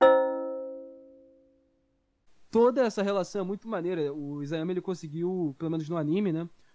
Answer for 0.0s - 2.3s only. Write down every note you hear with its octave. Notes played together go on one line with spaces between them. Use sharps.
C#4 E4 C5 D#5 E6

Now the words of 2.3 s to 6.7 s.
Toda essa relação é muito maneira. O Isayama ele conseguiu, pelo menos no anime, né?